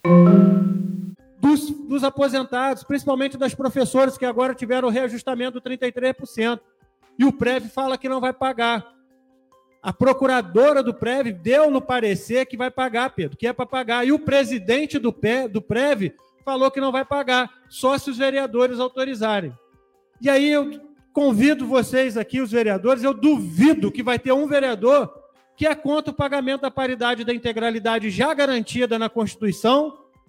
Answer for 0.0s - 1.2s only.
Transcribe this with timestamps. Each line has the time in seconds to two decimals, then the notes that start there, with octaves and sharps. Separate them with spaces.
0.05 F3 F4
0.26 G3 G4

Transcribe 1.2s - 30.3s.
dos, dos aposentados, principalmente das professoras que agora tiveram o reajustamento do 33%. E o PREV fala que não vai pagar. A procuradora do PREV deu no parecer que vai pagar, Pedro, que é para pagar. E o presidente do, PE, do PREV falou que não vai pagar, só se os vereadores autorizarem. E aí eu convido vocês aqui, os vereadores, eu duvido que vai ter um vereador que é contra o pagamento da paridade da integralidade já garantida na Constituição